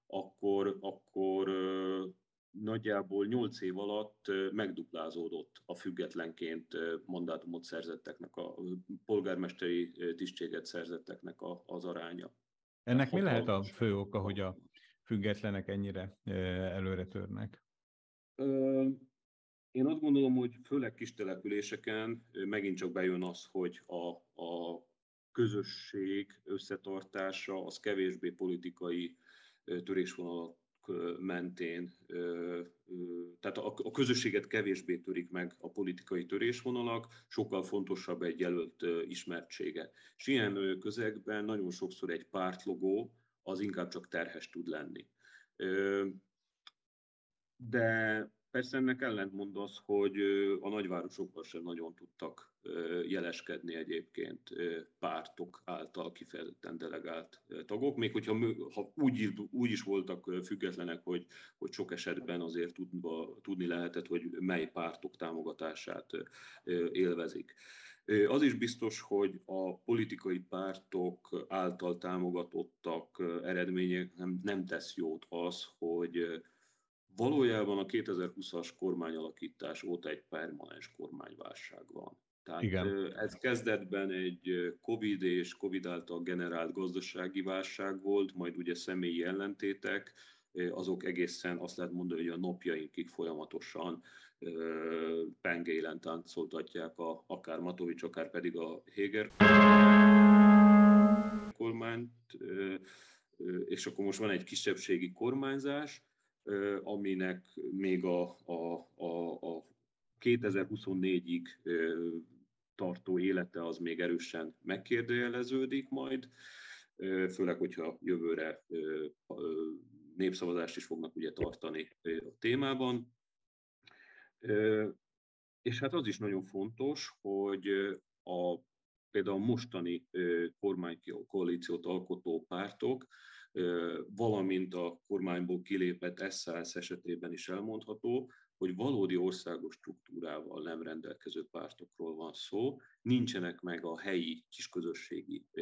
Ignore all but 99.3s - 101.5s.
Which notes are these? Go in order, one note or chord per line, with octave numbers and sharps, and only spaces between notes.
G#3 A3 C5 C#5